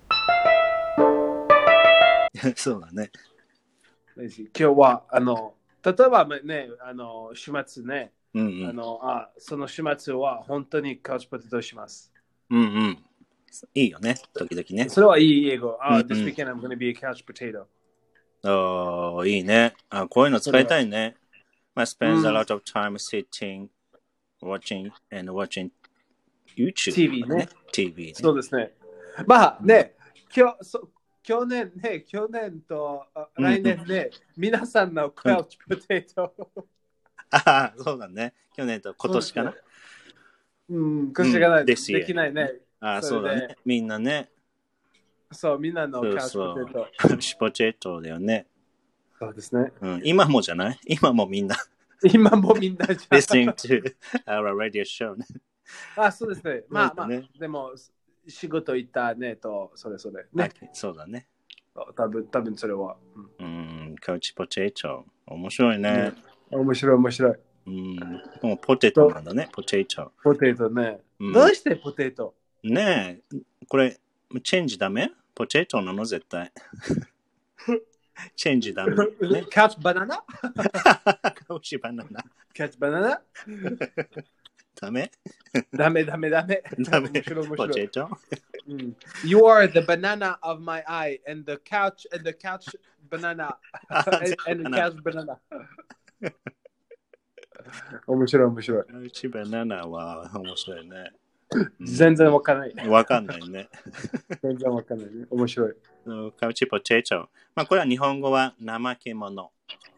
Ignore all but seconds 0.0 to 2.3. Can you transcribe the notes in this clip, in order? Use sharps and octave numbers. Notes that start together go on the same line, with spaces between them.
E6
F5
E5
D4 A4 C5
D5
E5
E5
F5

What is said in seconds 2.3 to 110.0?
そうだね。今日は、あの、例えばね、あの、週末ね、うんうん。あのあその週末は本当にカウチポテトします。うんうん。いいよね。時々ね。それはいい英語。あ、うんうん This weekend I'm going to be a couch potato. おーいいね。あ、こういうの使いたいね。まあ、spends うん a lot of time sitting, watching and watching YouTube. TV ね。TV ね。そうですね。まあね、今日そ去年ね、去年と来年ね、皆さんのカウチポテト。ああ、そうだね。去年と今年かな。うん、今年がない、うんできないね。ああ、そうだね。みんなね。そう、みんなのカウチポテト。そう。シュポチェットだよね。そうですね。うん、今もじゃない？今もみんな 今もみんなじゃ listening to our radio show ね。あ、そうですね。まあまあ、ねでも仕事行ったねと、それそれ。ね。そうだね。多分多分それは。うんうん、カウチポテト。面白いね。面白い面白い。うん、もうポテトなんだね、ポテト。ポテトね。うんどうしてポテト？ねえ、これ、チェンジダメ？ポテトなの？絶対。チェンジダメ。ね、キャッチバナナ？カウチバナナ。キャッチバナナ？ダメ？ダメダメダメ。ダメ面白い面白い。You are the banana of my eye and the couch and the couch banana and, the couch banana. 面白い面白い。カウチバナナは面白いね。全然わかんない。わかんないね。全然わかんないね。面白い。カウチポテト。まあ、これは日本語は怠け者。